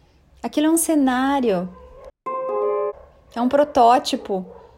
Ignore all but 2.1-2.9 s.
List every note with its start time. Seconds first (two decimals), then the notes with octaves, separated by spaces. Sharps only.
2.26 C5
2.49 G#4
2.62 D5